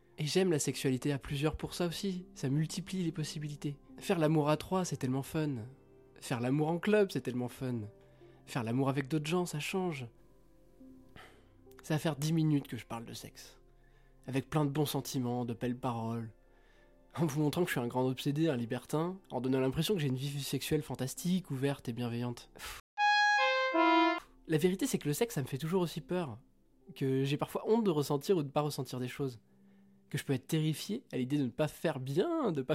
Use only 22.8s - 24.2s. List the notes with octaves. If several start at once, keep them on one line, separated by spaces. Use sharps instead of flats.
G#5
C5
E4 F4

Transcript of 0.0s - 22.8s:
Et j'aime la sexualité à plusieurs pour ça aussi, ça multiplie les possibilités. Faire l'amour à trois, c'est tellement fun. Faire l'amour en club, c'est tellement fun. Faire l'amour avec d'autres gens, ça change. Ça va faire dix minutes que je parle de sexe. Avec plein de bons sentiments, de belles paroles. En vous montrant que je suis un grand obsédé, un libertin, en donnant l'impression que j'ai une vie sexuelle fantastique, ouverte et bienveillante.